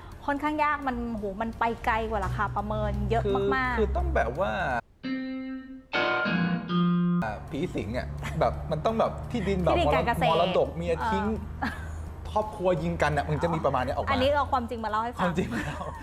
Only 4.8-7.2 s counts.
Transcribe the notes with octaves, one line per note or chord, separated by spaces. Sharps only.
C4
F4 A#4 D5 D#5 F#5 A5
F2 E3 G#3 A#3
F3